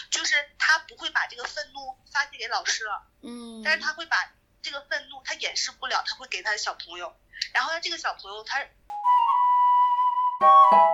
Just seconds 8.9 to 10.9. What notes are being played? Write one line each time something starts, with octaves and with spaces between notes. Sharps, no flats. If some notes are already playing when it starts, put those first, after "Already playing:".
Already playing: G#5
B5
A#5
C#6
B5
D#5 G5 C#6
B5
E5 G#5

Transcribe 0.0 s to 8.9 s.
就是他不会把这个愤怒发泄给老师了，嗯，但是他会把这个愤怒他掩饰不了，他会给他的小朋友。然后他这个小朋友他